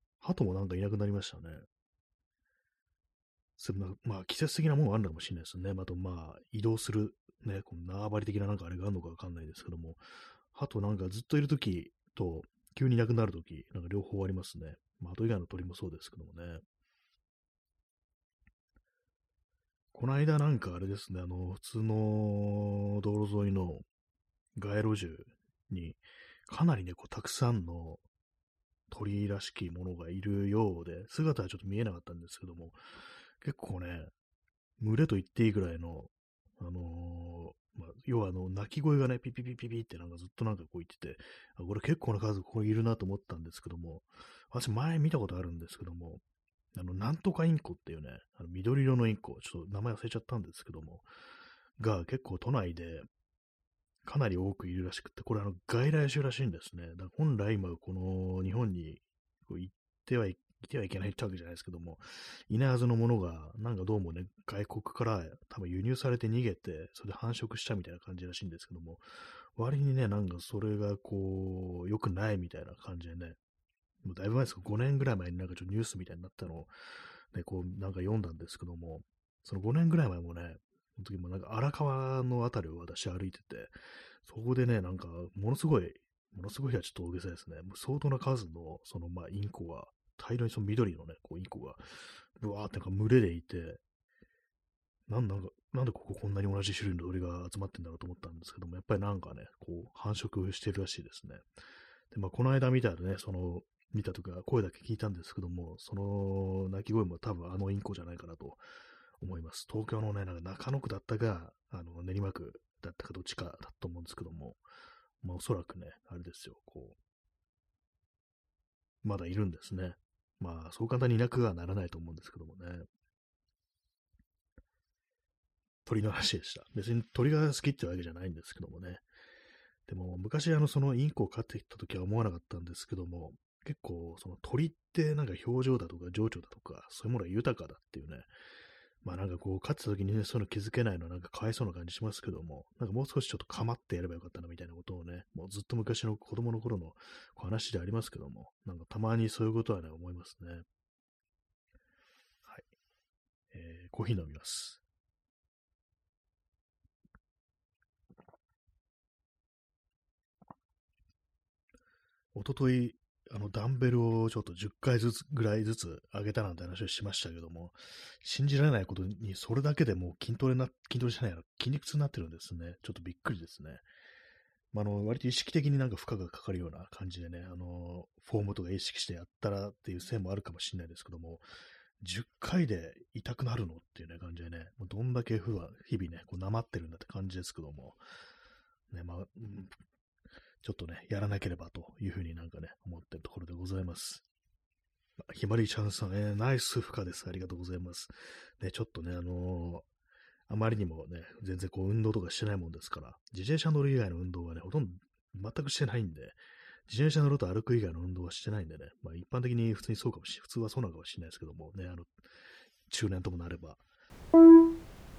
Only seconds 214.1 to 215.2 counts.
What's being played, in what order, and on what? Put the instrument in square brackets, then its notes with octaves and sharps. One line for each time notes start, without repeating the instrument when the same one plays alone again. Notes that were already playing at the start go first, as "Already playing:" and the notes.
[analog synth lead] E4